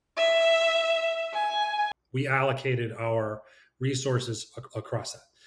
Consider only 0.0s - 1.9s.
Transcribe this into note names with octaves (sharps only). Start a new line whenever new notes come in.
E5
G#5